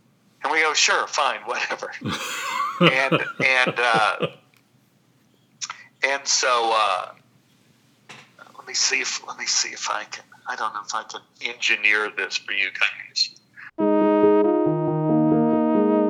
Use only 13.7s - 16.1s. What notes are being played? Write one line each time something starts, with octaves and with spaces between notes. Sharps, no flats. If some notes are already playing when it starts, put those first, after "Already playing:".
G#3 D#4
G#3
G#4
D#4 F4
D#3
D#3
A#3
A#3
A#3
G#3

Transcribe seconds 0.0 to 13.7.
And we go, sure, fine, whatever. and and uh, and so uh, let me see if let me see if I can. I don't know if I can engineer this for you guys.